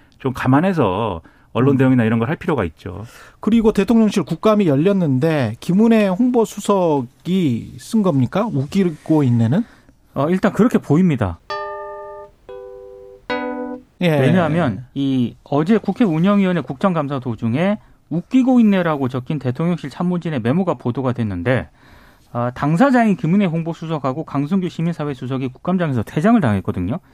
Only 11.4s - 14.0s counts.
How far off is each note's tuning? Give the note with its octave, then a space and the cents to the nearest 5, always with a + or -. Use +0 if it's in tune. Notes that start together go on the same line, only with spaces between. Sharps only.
G#4 -40 D5 +40 A5 +0
G4 +0 B4 +15
B3 +25 D4 +0 B4 +0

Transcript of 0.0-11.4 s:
좀 감안해서 언론 음. 대응이나 이런 걸 할 필요가 있죠. 그리고 대통령실 국감이 열렸는데 김은혜 홍보 수석이 쓴 겁니까? 웃기고 있네는? 어, 일단 그렇게 보입니다.